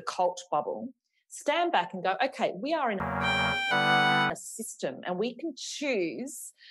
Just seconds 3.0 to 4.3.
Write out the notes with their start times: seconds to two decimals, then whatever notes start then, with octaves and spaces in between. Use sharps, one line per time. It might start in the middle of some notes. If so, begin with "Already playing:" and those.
Already playing: E2 C#3 F#3 A#3
3.22 G5
3.70 D3 G3 B3 E4 B4 F#5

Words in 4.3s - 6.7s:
a system and we can choose